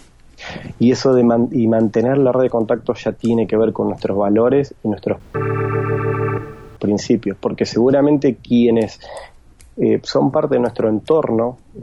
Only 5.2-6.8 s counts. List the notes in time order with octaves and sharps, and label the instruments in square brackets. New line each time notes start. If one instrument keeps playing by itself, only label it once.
[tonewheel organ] A2 D3 G4 A4